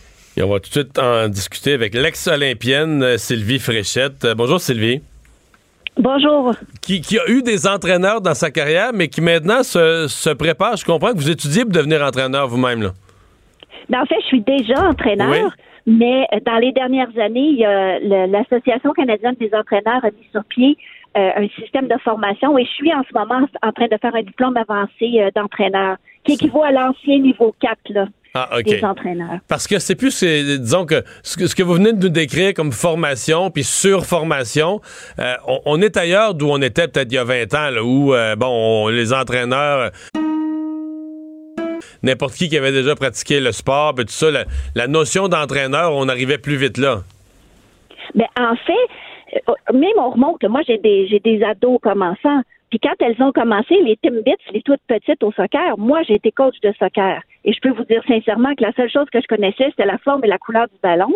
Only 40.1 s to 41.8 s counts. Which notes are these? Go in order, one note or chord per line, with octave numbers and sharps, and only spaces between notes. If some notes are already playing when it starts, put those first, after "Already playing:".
D#4
E4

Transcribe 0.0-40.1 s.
Et on va tout de suite en discuter avec l'ex-olympienne Sylvie Fréchette. Bonjour Sylvie. Bonjour. Qui, qui a eu des entraîneurs dans sa carrière, mais qui maintenant se, se prépare. Je comprends que vous étudiez pour devenir entraîneur vous-même. là. Ben, en fait, je suis déjà entraîneur, Oui. mais euh, dans les dernières années, il y a le- l'Association canadienne des entraîneurs a mis sur pied euh, un système de formation et je suis en ce moment en train de faire un diplôme avancé euh, d'entraîneur qui équivaut à l'ancien niveau 4. Là. Ah, OK. des entraîneurs. Parce que c'est plus, disons que ce, que vous venez de nous décrire comme formation puis surformation, euh, on, on est ailleurs d'où on était peut-être il y a 20 ans, là, où, euh, bon, on- les entraîneurs, euh,